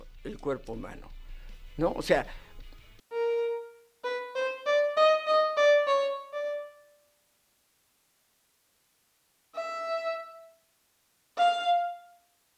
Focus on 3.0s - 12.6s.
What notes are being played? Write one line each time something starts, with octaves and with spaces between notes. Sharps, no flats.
A#4
B4
C5
D5
D#5
D#5
D5
C#5
D5
E5
F5